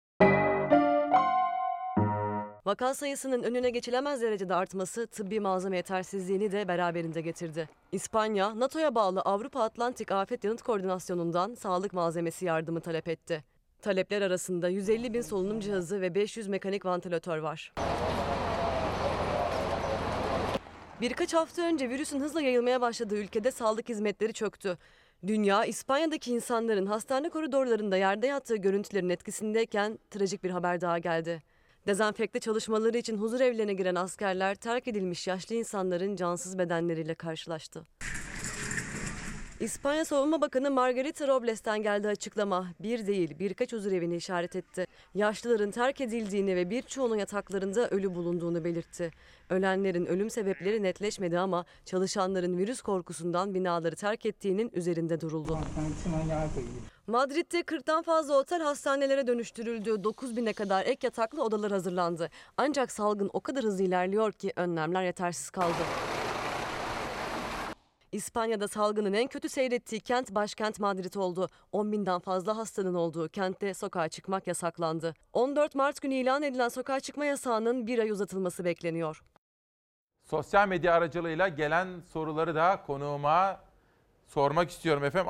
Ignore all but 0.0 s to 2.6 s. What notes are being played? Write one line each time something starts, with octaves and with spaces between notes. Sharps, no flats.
G1 G3 D#5 G#5 B6 D7
D4 D5 F5
F5 F#5 C6
G#2